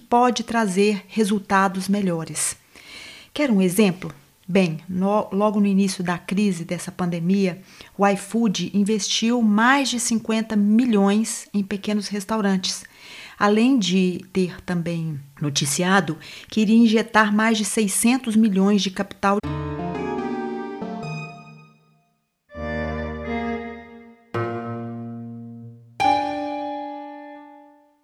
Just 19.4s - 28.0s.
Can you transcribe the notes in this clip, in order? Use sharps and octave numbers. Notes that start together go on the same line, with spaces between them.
E2 D3 D#4
F3 F5
A#3 C4 D4 F#4 G#4
B3 G4
F#3 A3 F5
D#3 D#6
D#2 D5
A#3 G#4
A#2
D4 G5 G#5